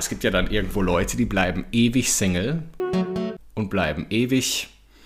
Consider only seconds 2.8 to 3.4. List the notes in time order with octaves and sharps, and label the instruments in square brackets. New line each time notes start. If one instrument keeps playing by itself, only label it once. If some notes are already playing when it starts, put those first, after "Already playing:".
Already playing: [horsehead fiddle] F#4
[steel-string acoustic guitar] F#3 A3
F#3 A3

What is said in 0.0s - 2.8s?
Es gibt ja dann irgendwo Leute, die bleiben ewig Single